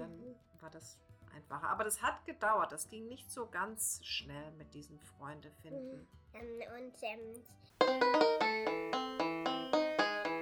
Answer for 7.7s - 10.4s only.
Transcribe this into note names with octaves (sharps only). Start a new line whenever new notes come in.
C5
C4
B4
D#4
A#4
A3 A4
E3
C4
E3
C4
D#4
G#3 G#4
E3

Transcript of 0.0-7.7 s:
dann Mhm. war das einfacher. Aber das hat gedauert. Das ging nicht so ganz schnell mit diesen Freunde finden. Ähm, und ähm,